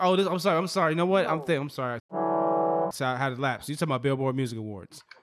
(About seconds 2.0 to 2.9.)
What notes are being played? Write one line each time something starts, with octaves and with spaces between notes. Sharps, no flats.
D3 E3 F#3 G3